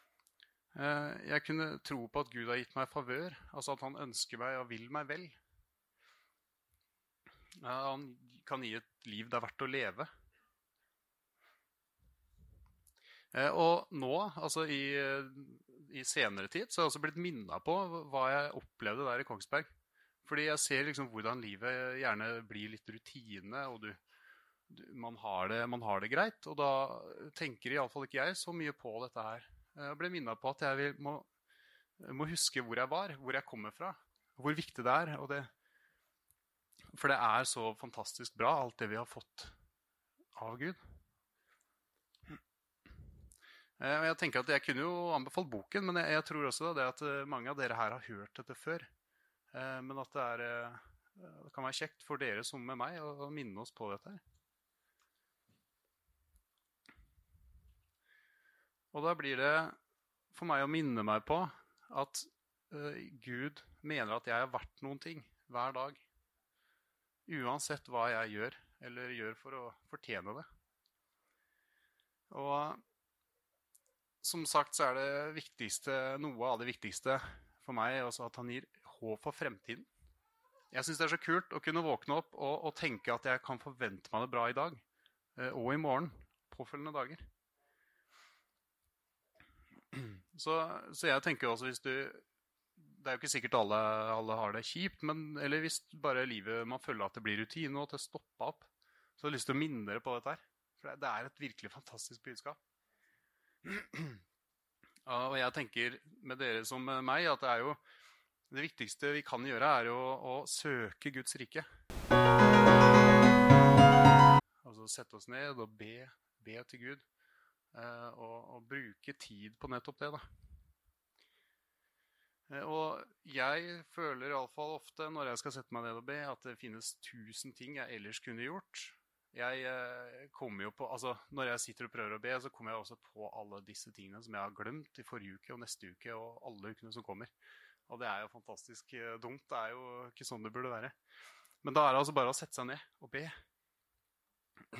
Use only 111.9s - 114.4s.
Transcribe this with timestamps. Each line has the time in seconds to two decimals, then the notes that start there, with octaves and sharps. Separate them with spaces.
112.11 B2 C#5
112.25 A#4
112.38 G#3 B4
112.53 A#4
112.66 B2 C#5
112.81 B4
112.94 G#3 B4
113.08 C#5
113.22 B3
113.50 C#3
113.77 C#3 F5
113.92 F#5
114.05 C#3 A#5
114.19 B5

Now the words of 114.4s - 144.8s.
Altså sette oss ned og be, be til Gud. eh, Og, og bruke tid på nettopp det, da. Eh, Og jeg føler iallfall ofte når jeg skal sette meg ned og be, at det finnes tusen ting jeg ellers kunne gjort. Jeg eh, kommer jo på, altså Når jeg sitter og prøver å be, så kommer jeg også på alle disse tingene som jeg har glemt i forrige uke og neste uke og alle ukene som kommer. Og det er jo fantastisk eh, dumt. Det er jo ikke sånn det burde være. Men da er det altså bare å sette seg ned og be.